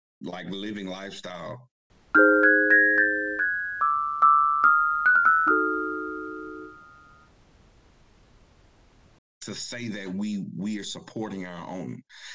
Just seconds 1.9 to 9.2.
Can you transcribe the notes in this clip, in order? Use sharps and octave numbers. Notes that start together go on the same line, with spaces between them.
D#4 G#4 C5 F6 G6
F#6 G#6
G#6 A#6
G6 A6
F#6 G#6
D6 E6
D6 E6
D#6 F6
F#6
F6
E6 F#6
D#4 F#4 A4 D#6 F6